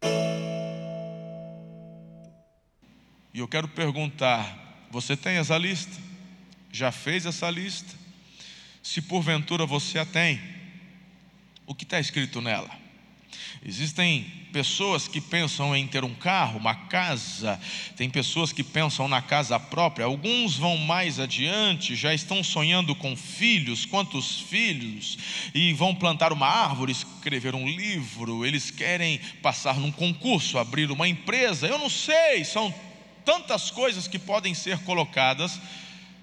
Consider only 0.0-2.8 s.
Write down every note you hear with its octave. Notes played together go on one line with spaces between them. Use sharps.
E3 A3 C#4 D4 E4 A4